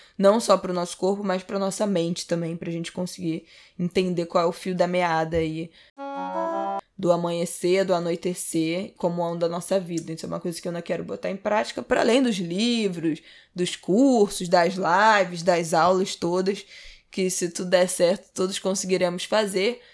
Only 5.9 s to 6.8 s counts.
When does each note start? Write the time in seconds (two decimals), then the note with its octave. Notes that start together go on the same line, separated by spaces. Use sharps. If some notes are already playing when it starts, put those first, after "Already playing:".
5.98 C#4
6.16 F#3
6.34 E4
6.52 G3